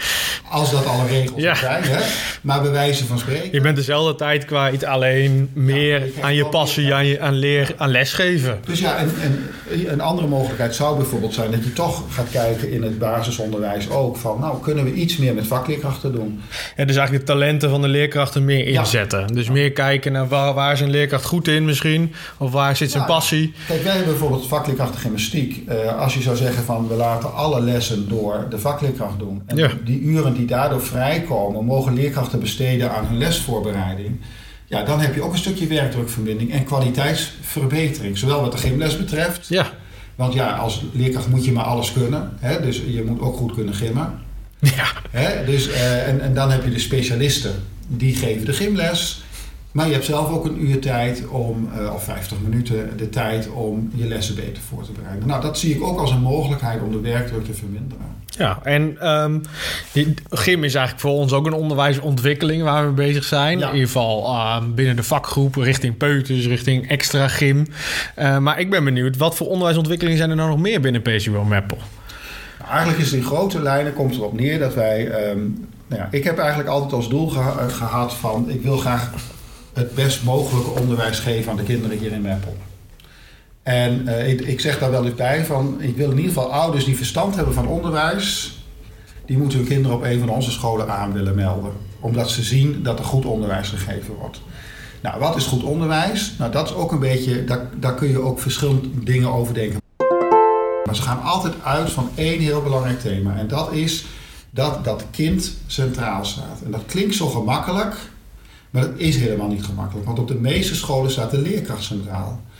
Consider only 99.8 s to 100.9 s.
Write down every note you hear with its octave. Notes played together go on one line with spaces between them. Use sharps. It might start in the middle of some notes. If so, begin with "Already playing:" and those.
C5
F4
E5
A4